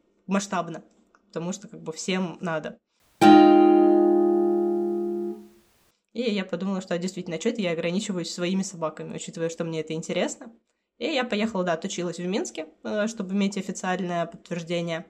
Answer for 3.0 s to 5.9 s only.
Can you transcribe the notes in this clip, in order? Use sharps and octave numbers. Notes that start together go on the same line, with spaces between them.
G#3 D#4 F4 G5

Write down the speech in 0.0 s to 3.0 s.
масштабно? Потому что как бы всем надо.